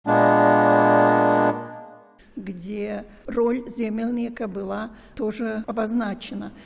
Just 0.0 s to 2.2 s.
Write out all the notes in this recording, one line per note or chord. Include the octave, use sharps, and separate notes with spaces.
A#2 G#3 A#3 B3 D4